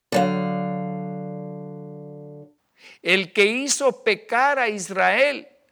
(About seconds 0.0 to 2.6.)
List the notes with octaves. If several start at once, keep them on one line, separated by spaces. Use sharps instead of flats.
D3 F#3 F5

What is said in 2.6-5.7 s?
el que hizo pecar a Israel,